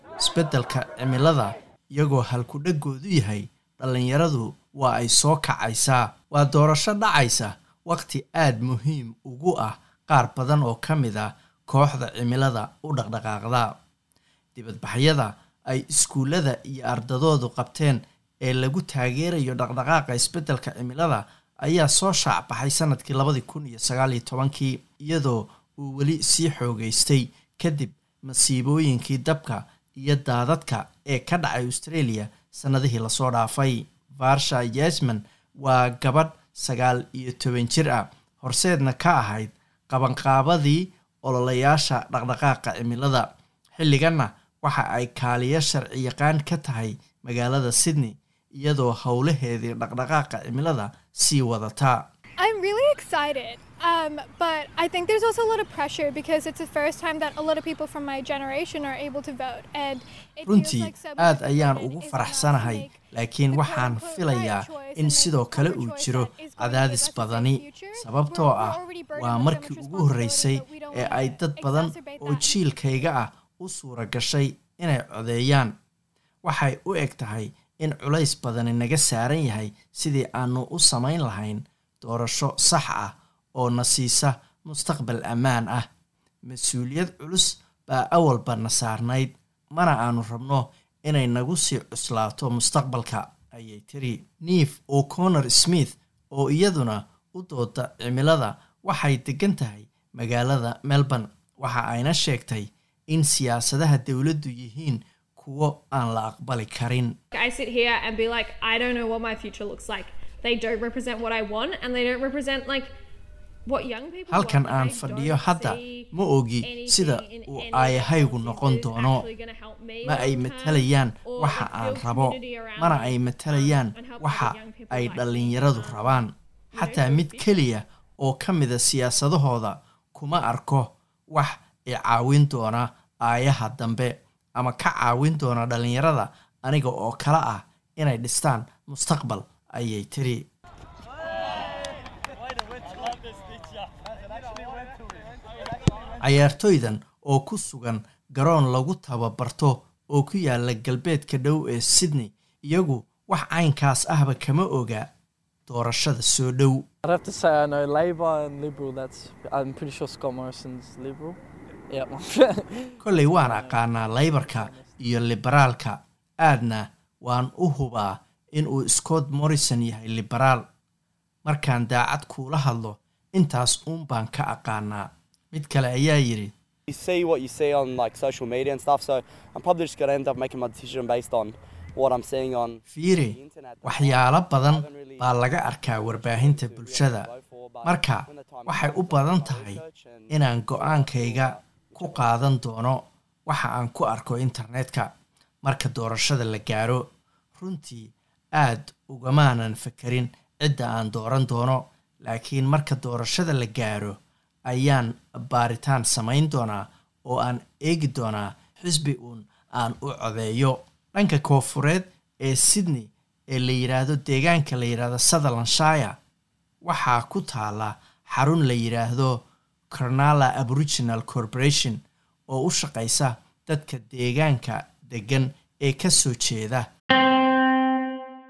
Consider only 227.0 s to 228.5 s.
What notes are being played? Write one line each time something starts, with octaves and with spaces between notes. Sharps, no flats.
C4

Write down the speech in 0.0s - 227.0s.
isbeddelka cimilada iyagoo halku-dhaggoodu yahay dhallinyaradu waa ay soo kacaysaa waa doorasho dhacaysa waqti aada muhiim ugu ah qaar badan oo ka mid ah kooxda cimilada u dhaqdhaqaaqda. Dibadbaxyada ay iskuullada iyo ardadoodu qabteen ee lagu taageerayo dhaqdhaqaaqa isbeddelka cimilada ayaa soo shaacbaxay sannadkii labadii kun iyo sagaaliyo tobankii iyadoo uu weli sii xoogeystay kadib masiibooyinkii dabka iyo daadadka ee ka dhacay australia sannadihii la soo dhaafay. Varsha yesman waa gabadh sagaal iyo toban jir ah. Horseedna ka ahayd qabanqaabadii ololayaasha dhaqdhaqaaqa cimilada. Xilliganna waxa ay kaaliyo sharci yaqaan ka tahay magaalada sydney iyadoo howlaheedii dhaqdhaqaaqa cimilada sii wadataa Um, but I think there's also a lot of pressure because it's the first time that a lot of people from my generation are able to vote. And runtii aad ayaan ugu faraxsanahay laakiin waxaan filayaa in sidoo kale uu jiro cadaadis badani. sababtoo ah waa markii ugu horreysay ee ay dad badan oo jiilkayga ah u suura gashay inay codeeyaan. Waxay u eg tahay in culays badani naga saaran yahay sidii aanu u samayn lahayn doorasho sax ah oo na siisa mustaqbal ammaan ah. Mas'uuliyad culus baa awalba na saarnayd mana aanu rabno inay nagu sii cuslaato mustaqbalka ayay tiri neef o connor smith oo iyaduna u dooda cimilada waxay degan tahay magaalada melbourne. Waxa ayna sheegtay in siyaasadaha dowladdu yihiin kuwo aan la aqbali karin halkan aan fadhiyo hadda ma ogi sida uu aayahaygu noqon doono ma ay matalayaan waxa aan rabo mana ay matalayaan waxa ay dhallinyaradu rabaan. Xataa mid keliya oo ka mida siyaasadahooda kuma arko wax i caawin doona aayaha dambe ama ka caawin doona dhallinyarada aniga oo kale ah inay dhistaan mustaqbal ayay tiri. Cayaartoydan oo ku sugan garoon lagu tababarto oo ku yaalla galbeedka dhow ee sydney iyagu wax caynkaas ahba kama oga. Doorashada soo dhow. Kolley waan aqaanaa laybarka iyo liberaalka. Aadna waan u hubaa in uu scott morrison yahay liberaal. Markaan daacad kuula hadlo intaas uun baan ka aqaanaa. Mid kale ayaa yidhi fiiri waxyaalo badan baa laga arkaa warbaahinta bulshada. marka waxay u badan tahay inaan go'aankayga ku qaadan doono waxa aan ku arko internetka. Marka doorashada la gaaro runtii aad ugamaanan fakerin cidda aan dooran doono laakiin marka doorashada la gaaro ayaan baaritaan samayn doonaa oo aan eegi doonaa xisbi uun aan u codeeyo. Dhanka koofureed ee sydney ee la yidhaahdo deegaanka la yidhaahdo sutherlandshire waxaa ku taala xarun la yidhaahdo cornala aboriginal corporation oo u shaqaysa dadka deegaanka deggan ee ka soo jeeda